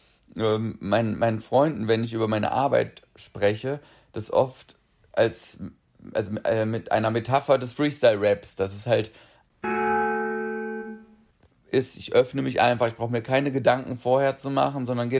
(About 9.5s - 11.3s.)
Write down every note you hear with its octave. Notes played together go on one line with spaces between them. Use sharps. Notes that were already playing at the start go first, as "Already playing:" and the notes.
A3 F#4 G#5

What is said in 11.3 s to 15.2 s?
ist, ich öffne mich einfach, ich brauche mir keine Gedanken vorher zu machen, sondern gehe